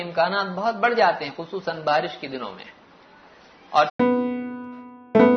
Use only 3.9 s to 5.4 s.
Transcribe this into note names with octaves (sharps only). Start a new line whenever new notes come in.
B3
A3
B3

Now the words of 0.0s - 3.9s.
इम्कान बहुत बढ़ जाते हैं, खसूसन बारिश के दिनों में। और